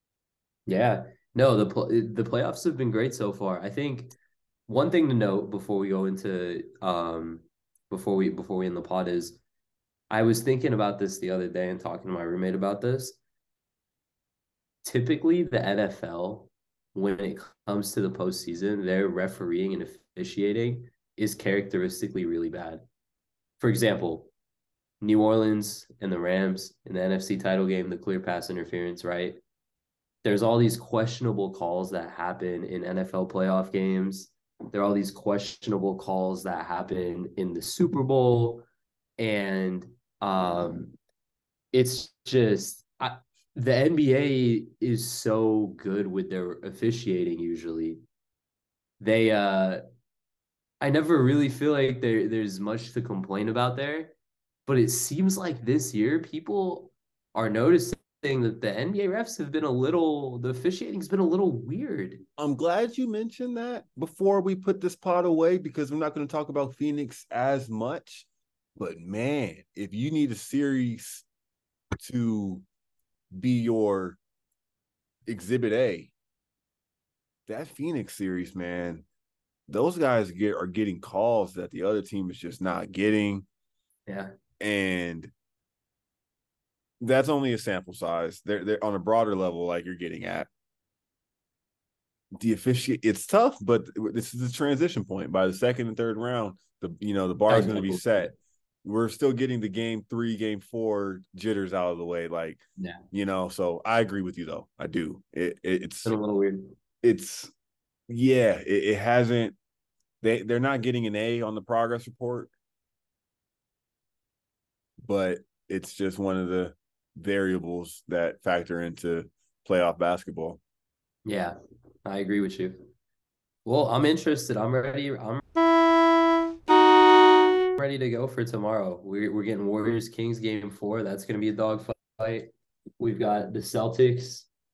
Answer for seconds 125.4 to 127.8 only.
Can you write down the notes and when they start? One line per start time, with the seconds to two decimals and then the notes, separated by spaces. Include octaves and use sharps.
125.56 E4
126.69 D#4 F#4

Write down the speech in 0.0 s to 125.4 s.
yeah. No, the pl- the playoffs have been great so far. I think one thing to note before we go into um before we before we end the pod is I was thinking about this the other day and talking to my roommate about this. Typically, the NFL, when it comes to the postseason, their refereeing and officiating is characteristically really bad. For example, New Orleans and the Rams in the NFC title game, the clear pass interference, right? There's all these questionable calls that happen in NFL playoff games. There are all these questionable calls that happen in the Super Bowl. And um, it's just I, the NBA is so good with their officiating usually. They uh I never really feel like there there's much to complain about there, but it seems like this year people are noticing that the NBA refs have been a little the officiating's been a little weird. i'm glad you mentioned that before we put this pot away because we're not going to talk about phoenix as much but man if you need a series to be your exhibit A. That Phoenix series, man, those guys get are getting calls that the other team is just not getting. Yeah. And that's only a sample size. They're they're on a broader level, like you're getting at. The officiate, it's tough, but this is the transition point. By the second and third round, the you know the bar is going to be set. We're still getting the game three, game four jitters out of the way. Like, yeah, you know. So I agree with you, though. I do. It, it it's, it's a little weird. It's yeah, it, it hasn't. They they're not getting an A on the progress report, but it's just one of the variables that factor into playoff basketball. Yeah, I agree with you. Well, I'm interested. I'm ready. I'm